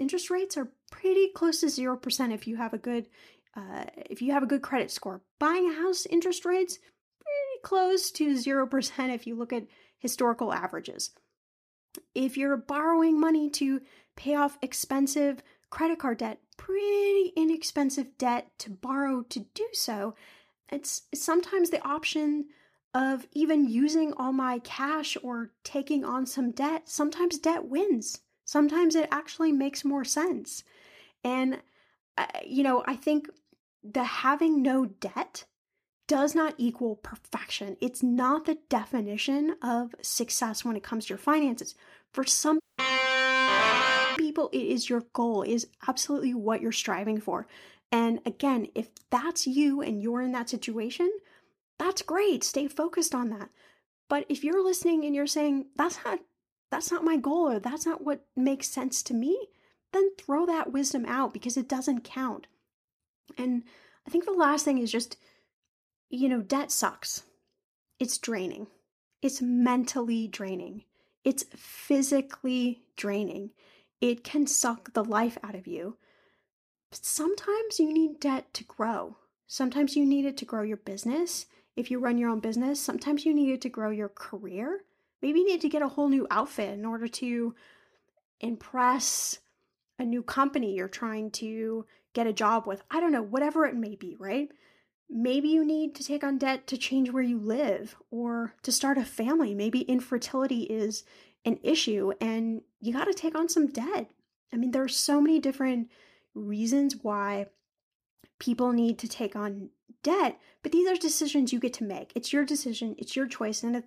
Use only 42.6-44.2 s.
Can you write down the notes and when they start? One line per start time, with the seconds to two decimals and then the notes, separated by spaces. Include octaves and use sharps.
42.79 C4
43.48 G3
43.59 A3
43.70 B3
43.80 C4